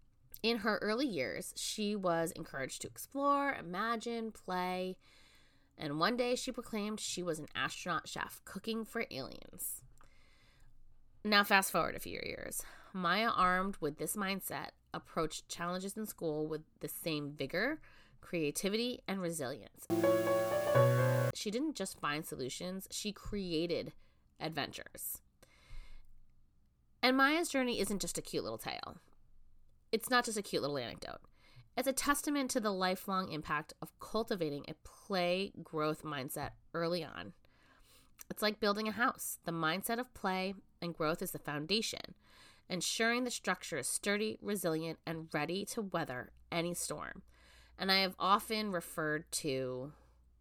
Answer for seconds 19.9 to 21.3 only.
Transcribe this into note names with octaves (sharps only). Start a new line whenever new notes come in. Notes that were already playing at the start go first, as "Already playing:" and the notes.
Already playing: A2 F3
C#5
C#5
D5
D5
B2 C#5
C5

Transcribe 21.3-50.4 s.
She didn't just find solutions, she created adventures. And Maya's journey isn't just a cute little tale. It's not just a cute little anecdote. It's a testament to the lifelong impact of cultivating a play growth mindset early on. It's like building a house. The mindset of play and growth is the foundation, ensuring the structure is sturdy, resilient, and ready to weather any storm. And I have often referred to